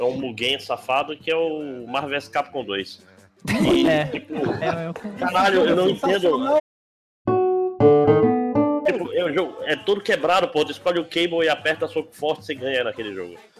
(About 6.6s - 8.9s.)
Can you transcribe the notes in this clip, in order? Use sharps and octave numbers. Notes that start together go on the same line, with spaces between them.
F#4
D3
D#3
B3
D4